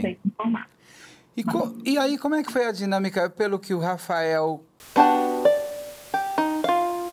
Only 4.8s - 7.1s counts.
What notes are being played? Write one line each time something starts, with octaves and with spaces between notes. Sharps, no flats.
B3 D4 F#4 G4 A5
D5
G4
D#4
F4 F5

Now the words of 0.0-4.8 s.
sei informar. E, co, e aí, como é que foi a dinâmica, pelo que o Rafael